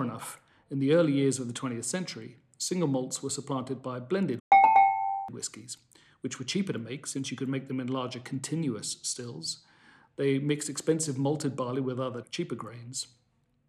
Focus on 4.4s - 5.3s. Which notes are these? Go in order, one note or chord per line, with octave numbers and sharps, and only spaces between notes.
G5
A5
G5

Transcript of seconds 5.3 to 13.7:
whiskies, which were cheaper to make since you could make them in larger continuous stills. They mixed expensive malted barley with other cheaper grains,